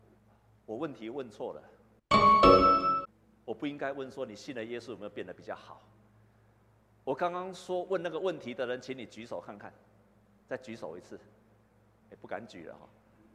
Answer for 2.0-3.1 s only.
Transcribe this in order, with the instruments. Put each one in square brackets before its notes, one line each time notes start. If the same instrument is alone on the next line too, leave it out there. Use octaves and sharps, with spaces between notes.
[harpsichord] G#3 D4 [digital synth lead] C#6
[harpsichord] F#2 E3 C#4 [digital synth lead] E6